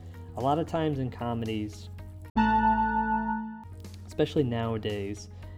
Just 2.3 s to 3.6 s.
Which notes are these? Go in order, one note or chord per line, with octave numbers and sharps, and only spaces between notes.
A1 A3 A5 A#5 F#6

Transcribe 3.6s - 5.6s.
especially nowadays,